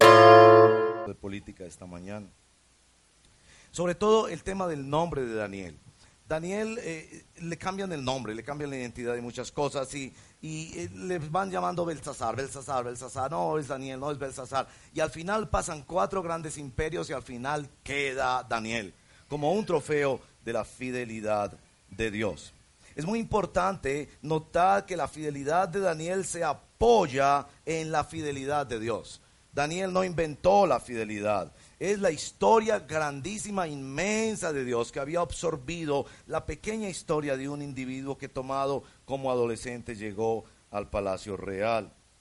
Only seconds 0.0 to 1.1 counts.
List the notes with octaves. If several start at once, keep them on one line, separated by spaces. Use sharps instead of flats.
A2 F4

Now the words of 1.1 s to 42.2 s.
de política esta mañana. Sobre todo el tema del nombre de Daniel. Daniel eh, le cambian el nombre, le cambian la identidad de muchas cosas y, y eh, le van llamando Belsasar, Belsasar, Belsasar, no es Daniel, no es Belsasar. Y al final pasan cuatro grandes imperios y al final queda Daniel como un trofeo de la fidelidad de Dios. Es muy importante notar que la fidelidad de Daniel se apoya en la fidelidad de Dios. Daniel no inventó la fidelidad. Es la historia grandísima, inmensa de Dios que había absorbido la pequeña historia de un individuo que tomado como adolescente llegó al palacio real.